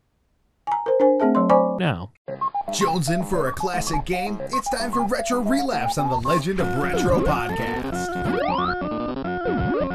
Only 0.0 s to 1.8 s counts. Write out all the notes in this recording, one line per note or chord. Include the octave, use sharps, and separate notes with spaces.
G#5 A#5
A#4 C5
D4 A#4 C5 G#5
A3 C4 G#4 E5 A5
F#3 C#5 C6
C5 D5 G#5 B5 C#6 D6